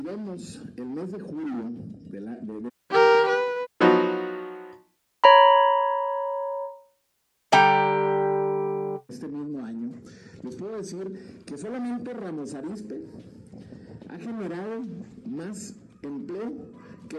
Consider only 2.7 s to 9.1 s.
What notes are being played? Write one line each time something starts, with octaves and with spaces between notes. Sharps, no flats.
G4 A#4
B4
F3 F#3 B3 D#4 F#4
C#5 A#5 B5
D3 G3 G4 A#5